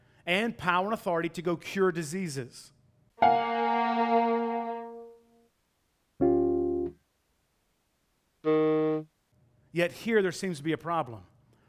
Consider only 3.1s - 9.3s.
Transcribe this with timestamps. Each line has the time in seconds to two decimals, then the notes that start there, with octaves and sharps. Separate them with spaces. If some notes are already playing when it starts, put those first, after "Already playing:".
3.22 A#3 F5 F#5 G#5
6.20 D2 C#4 F4 G4
8.46 D#3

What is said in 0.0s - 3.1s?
and power and authority to go cure diseases.